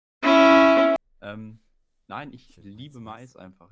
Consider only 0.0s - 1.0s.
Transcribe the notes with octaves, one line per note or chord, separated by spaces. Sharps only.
C#4 E4